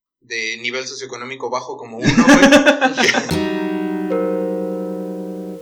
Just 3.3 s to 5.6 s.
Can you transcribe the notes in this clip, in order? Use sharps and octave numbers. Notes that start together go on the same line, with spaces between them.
F#3 G3 D#4
A#4 C5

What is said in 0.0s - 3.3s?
de nivel socioeconómico bajo como uno, güey.